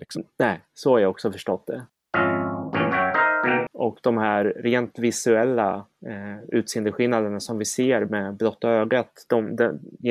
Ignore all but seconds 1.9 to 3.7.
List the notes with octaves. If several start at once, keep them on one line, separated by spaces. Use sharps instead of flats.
G#1 F2 C#4 F4 D#5 E5
A1 G2 A#2 C#4
F#2 F#4 C#5 E5 G5
D#4 A#4 C5 D#5 E5
B2 D#3 A#3 G5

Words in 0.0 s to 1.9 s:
Liksom. Nej, så har jag också förstått det.